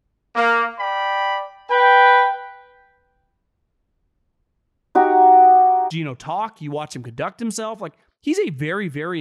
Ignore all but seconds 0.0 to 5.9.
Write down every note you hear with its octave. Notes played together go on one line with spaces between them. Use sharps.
A#3
D5 G5 B5
B4 G5
D#4 F#4 G4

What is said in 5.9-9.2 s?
Geno talk, you watch him conduct himself. Like he's a very, very